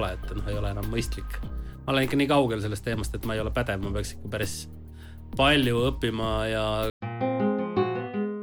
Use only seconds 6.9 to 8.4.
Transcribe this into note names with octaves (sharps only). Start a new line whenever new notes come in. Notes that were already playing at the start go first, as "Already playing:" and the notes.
A#2
C4
G#3
F3
A#2 F#4
B3
G#3